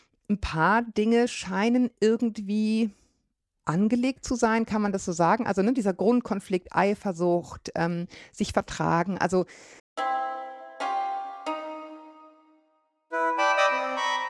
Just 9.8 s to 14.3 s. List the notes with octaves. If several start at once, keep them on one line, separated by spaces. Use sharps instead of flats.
C4 E4
C#4 F4 G4
D#4
E4 B4
D5 G5 A5 B5
D5 D#5 G5 B5 D#6 E6
C4
A#5 B5 C#6